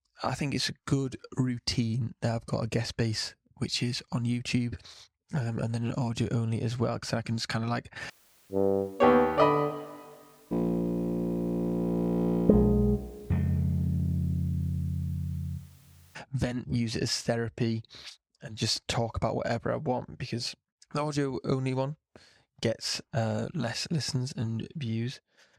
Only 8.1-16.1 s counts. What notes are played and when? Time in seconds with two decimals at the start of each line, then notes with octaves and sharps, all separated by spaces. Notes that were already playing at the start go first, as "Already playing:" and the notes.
8.52 G2
9.00 D#2 B3 G4 C#5
9.38 D3 D5 D#5 B5
10.51 A#1
12.49 B1 G#3
13.30 F2 C#3 G#3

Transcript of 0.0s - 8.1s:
I think it's a good routine that I've got a guest base, which is on YouTube. Um, and then an audio only as well, because I can just kind of like